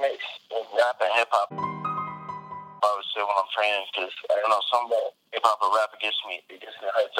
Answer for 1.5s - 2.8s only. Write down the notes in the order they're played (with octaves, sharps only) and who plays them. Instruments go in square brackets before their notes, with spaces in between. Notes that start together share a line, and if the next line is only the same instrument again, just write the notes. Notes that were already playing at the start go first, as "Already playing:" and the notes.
Already playing: [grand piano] D#3 G3 B3
[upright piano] B5
C6
D#6
C6
B5
B5
B5